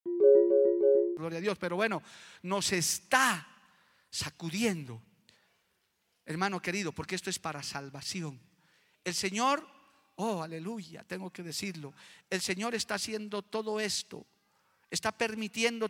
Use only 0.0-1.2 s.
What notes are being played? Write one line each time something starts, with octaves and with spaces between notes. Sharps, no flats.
F4
G#4 C#5
F4
G#4 C#5
F4
G#4 C#5
F4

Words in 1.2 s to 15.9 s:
gloria a Dios, pero bueno, nos está sacudiendo, hermano querido, porque esto es para salvación. El Señor, oh, aleluya, tengo que decirlo, el Señor está haciendo todo esto, está permitiendo